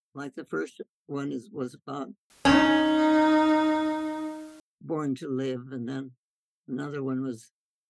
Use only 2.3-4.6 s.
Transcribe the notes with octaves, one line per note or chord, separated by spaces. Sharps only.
C#4 D#4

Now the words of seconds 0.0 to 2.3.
Like the first one is was about